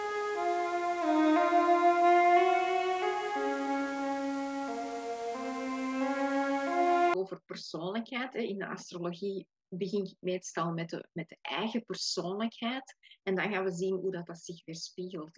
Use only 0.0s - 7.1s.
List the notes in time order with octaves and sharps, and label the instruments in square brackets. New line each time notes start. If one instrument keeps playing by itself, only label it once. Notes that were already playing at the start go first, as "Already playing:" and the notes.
Already playing: [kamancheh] G#4
F4
D#4
F4
F4
F#4
G#4
C#4
C#4
C#4
A#3
C4
C#4
F4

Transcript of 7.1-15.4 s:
over persoonlijkheid. Hè. In de astrologie begin ik meestal met de, met de eigen persoonlijkheid. En dan gaan we zien hoe dat, dat zich weerspiegelt